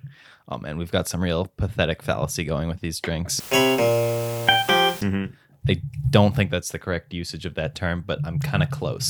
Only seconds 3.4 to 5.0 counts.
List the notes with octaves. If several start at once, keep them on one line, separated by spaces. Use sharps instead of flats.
C3 C#5 B5
A#2
G5
F3 G4 G5